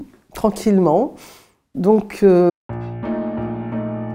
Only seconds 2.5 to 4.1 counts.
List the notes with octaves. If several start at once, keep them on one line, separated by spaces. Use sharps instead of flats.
A#1
A#2 A3 D#4
A#1
A#2 A3 D#4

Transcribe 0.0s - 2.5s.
tranquillement. Donc, euh,